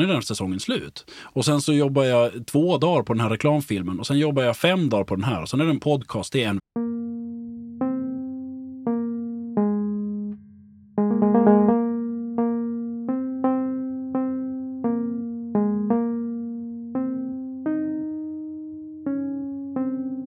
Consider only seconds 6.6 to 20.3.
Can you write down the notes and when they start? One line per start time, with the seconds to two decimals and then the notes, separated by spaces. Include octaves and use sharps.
6.76 A#3
7.81 C4
8.87 A#3
9.57 G#3
10.98 G#3
11.11 A#3
11.22 G#3
11.35 A#3
11.47 G#3
11.68 A#3
12.38 A#3
13.09 C4
13.44 C4
14.15 C4
14.84 A#3
15.55 G#3
15.90 A#3
16.95 C4
17.66 D#4
19.06 C#4
19.76 C4